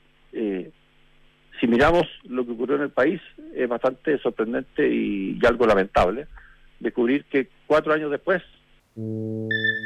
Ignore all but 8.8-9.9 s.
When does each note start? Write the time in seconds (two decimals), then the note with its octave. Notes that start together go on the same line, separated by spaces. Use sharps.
8.97 A2
9.51 A6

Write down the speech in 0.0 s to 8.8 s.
Eh, si miramos lo que ocurrió en el país, es bastante sorprendente y, algo lamentable descubrir que cuatro años después